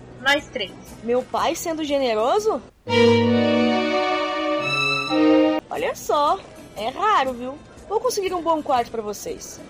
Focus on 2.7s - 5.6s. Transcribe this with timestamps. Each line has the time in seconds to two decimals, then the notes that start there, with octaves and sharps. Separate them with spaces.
2.87 G#2 A#3 A#4 B4 B5
3.21 D#4 F#4 D5
3.93 D6
4.62 C#3 E6
5.10 D#4 A#4 C5 G5